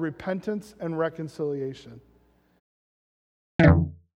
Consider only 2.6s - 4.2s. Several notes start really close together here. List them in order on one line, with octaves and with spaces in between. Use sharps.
E3 D3 F2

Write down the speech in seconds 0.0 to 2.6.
repentance and reconciliation.